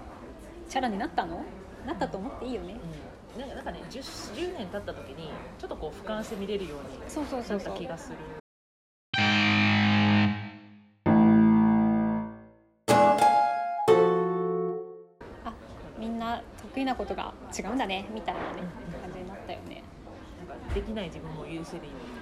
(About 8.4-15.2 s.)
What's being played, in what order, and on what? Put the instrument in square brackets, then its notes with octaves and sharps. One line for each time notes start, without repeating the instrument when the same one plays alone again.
[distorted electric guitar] G#2 G5
[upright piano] A1 A2
[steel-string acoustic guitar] E2 G#3 D4 E5
F5 G#5
F3 F#4 A4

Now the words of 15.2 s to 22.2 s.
あみんな得意なことが違うんだねみたいなねうん感じになったよね。なんかできない自分も許せるように